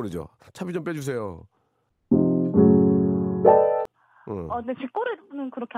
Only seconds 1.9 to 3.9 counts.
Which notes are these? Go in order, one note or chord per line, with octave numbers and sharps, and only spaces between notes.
C3 F3 D#4
F#2 A2 C#3 F#3
A4 B4 D5 D#5 G5 A5